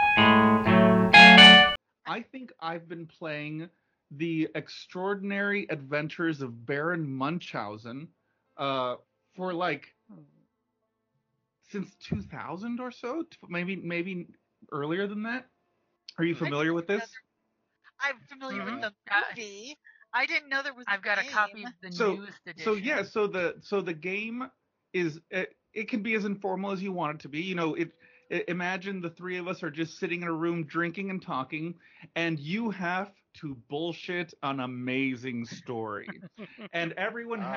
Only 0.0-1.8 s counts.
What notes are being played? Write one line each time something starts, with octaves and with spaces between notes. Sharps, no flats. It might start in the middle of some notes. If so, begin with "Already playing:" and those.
Already playing: G#5
A2 G#3
A2 F#3 A3
A2 F#3 A3 F5 G#5
D5 F#5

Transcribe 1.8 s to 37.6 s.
I think I've been playing the Extraordinary Adventures of Baron Munchausen uh, for like since 2000 or so, maybe maybe earlier than that. Are you familiar with this? I'm familiar with the Uh, movie. I didn't know there was. I've got a copy of the So- newest edition. So yeah, so the so the game is it, it can be as informal as you want it to be. You know, it, i imagine the three of us are just sitting in a room drinking and talking, and you have to bullshit an amazing story, and everyone Ah.